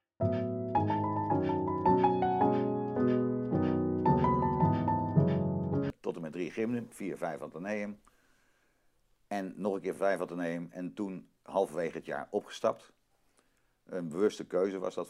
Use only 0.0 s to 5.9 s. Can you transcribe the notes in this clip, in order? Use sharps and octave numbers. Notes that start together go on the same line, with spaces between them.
A2 F#3 B3 E5
G#2 D#3 G#3 G#5
A5
B5
A5
F#2 D#3 F#3 C#4 G#5
A5
B5
B2 F#3 C#4 A5
G#5
F#5
B2 G#3 C#4 G#5
B2 G#3 B3
F#2 D#3 F#3 B3
D#2 C#3 F#3 B3 A5
B5
A5
G#2 E3 B3 A5
A5
F#2 C#3 E3 G#3
C#3 G#3 C#4